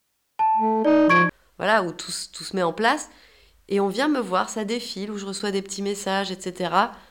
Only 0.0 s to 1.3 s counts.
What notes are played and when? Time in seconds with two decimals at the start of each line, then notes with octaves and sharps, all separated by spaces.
0.39 A5
0.56 A3
0.85 D#4 D5
1.10 F3 C#6 G#6 D7